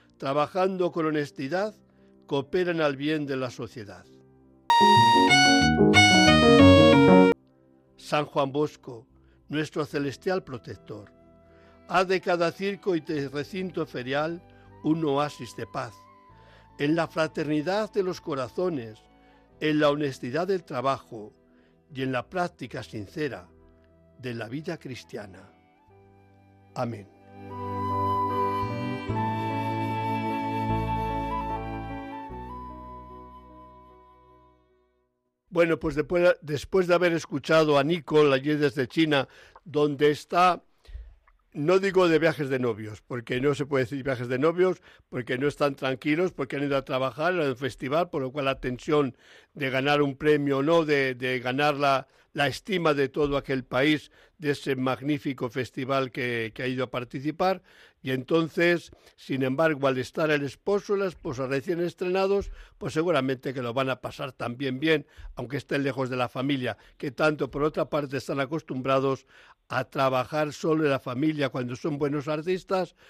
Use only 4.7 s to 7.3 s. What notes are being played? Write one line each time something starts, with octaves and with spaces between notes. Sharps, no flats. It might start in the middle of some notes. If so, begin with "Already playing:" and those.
Already playing: A#5
G#3 F#4
A#2
A#3 C#4 F#4
C#3 F#5
A#3 C#4
D#2
D#3 G#3 F#4
G#2 F#5
F#3 D#4
D#2 D#5
A#3
C#3
F#2 C#5
D#3 A#3
C#3 A#4
F#3 C#4 F#4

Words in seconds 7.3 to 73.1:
San Juan Bosco, nuestro celestial protector, haz de cada circo y recinto ferial un oasis de paz, en la fraternidad de los corazones, en la honestidad del trabajo y en la práctica sincera de la vida cristiana. Amén. Bueno, pues después, después de haber escuchado a Nicole allí desde China, donde está no digo de viajes de novios, porque no se puede decir viajes de novios, porque no están tranquilos, porque han ido a trabajar el festival, por lo cual la tensión de ganar un premio o no, de, de ganar la, la, estima de todo aquel país, de ese magnífico festival que, ha ido a participar. Y entonces, sin embargo, al estar el esposo y la esposa recién estrenados, pues seguramente que lo van a pasar también bien, aunque estén lejos de la familia, que tanto por otra parte están acostumbrados a trabajar solo en la familia cuando son buenos artistas,